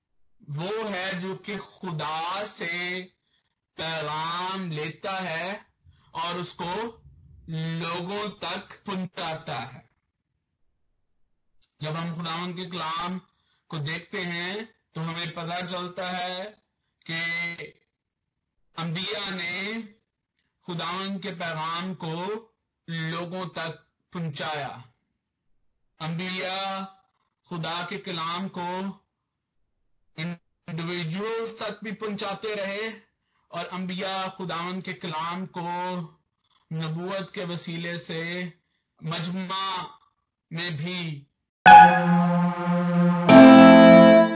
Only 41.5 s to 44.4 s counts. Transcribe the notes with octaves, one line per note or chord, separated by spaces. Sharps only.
F3 F#5 G#5
A3 C4 E4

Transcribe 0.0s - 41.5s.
वो है जो कि खुदा से पैगाम लेता है और उसको लोगों तक पहुंचाता है। जब हम खुदावन के कलाम को देखते हैं तो हमें पता चलता है कि अंबिया ने खुदावन के पैगाम को लोगों तक पहुँचाया। अंबिया खुदा के कलाम को इंडिविजुअल्स तक भी पहुंचाते रहे और अंबिया खुदावन के कलाम को नबूत के वसीले से मजमा में भी